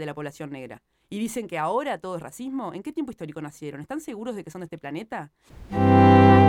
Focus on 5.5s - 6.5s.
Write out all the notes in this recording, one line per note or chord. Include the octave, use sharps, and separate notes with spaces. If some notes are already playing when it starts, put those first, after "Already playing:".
G2 E3 C4 G4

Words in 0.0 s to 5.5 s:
de la población negra. Y dicen que ahora todo es racismo. ¿En qué tiempo histórico nacieron? ¿Están seguros de que son de este planeta?